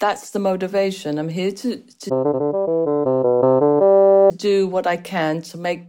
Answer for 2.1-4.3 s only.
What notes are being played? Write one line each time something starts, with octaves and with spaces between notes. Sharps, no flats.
C3
D3
C3
D3
G3
E3
D3
C3
B2
C3
D3
G3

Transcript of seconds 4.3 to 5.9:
do what I can to make